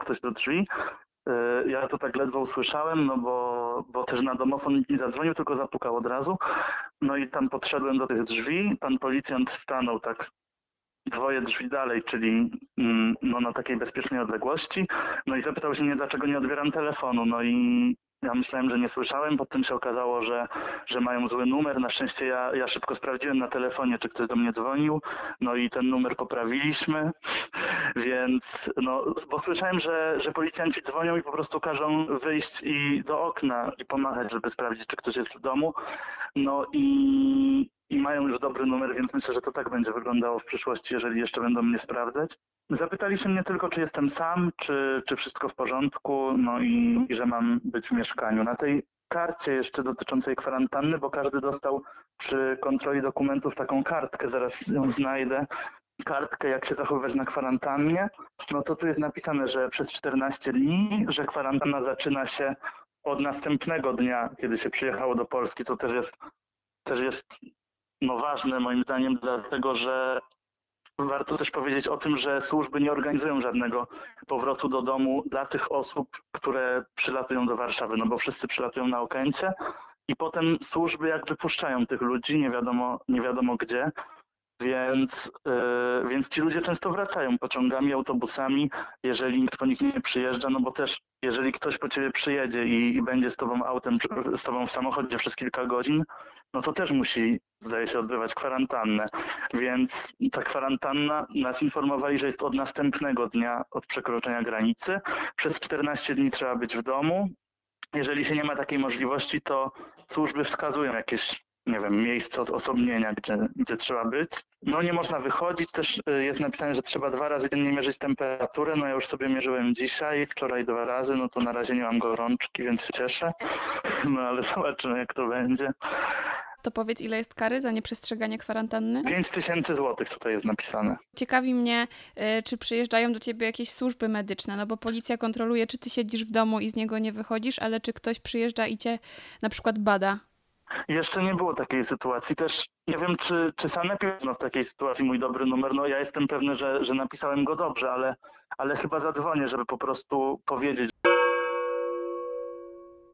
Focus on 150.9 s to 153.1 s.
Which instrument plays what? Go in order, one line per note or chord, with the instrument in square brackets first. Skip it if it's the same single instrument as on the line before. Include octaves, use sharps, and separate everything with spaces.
[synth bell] F4 B4 C#5 C#6